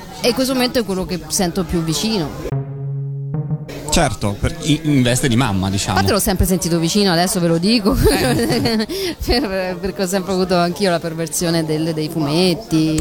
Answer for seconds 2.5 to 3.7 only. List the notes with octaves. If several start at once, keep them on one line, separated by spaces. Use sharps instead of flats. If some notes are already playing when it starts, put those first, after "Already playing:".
C#3
D#3
D#3